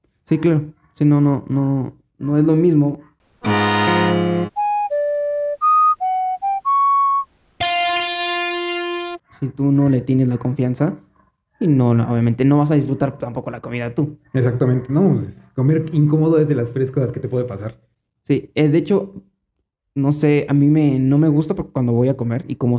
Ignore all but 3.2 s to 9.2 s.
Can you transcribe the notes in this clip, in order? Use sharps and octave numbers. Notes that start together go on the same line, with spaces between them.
G#2 B3 F4 A#5
F3
G#5
D5
D#6
F#5
G5
C#6
F4 F5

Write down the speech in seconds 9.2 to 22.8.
si tú no le tienes la confianza. Y no, obviamente no vas a disfrutar tampoco la comida tú. Exactamente, no, pues, comer incómodo es de las peores cosas que te puede pasar. Sí, eh, de hecho, no sé, a mí me, no me gusta porque cuando voy a comer y como